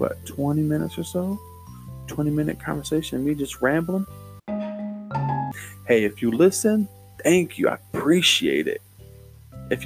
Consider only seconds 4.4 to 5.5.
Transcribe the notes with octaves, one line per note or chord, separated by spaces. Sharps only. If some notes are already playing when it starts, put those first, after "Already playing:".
G#3 D#5
G#3
C#3 A5
G#5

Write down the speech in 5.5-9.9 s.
Hey, if you listen, thank you, I appreciate it. If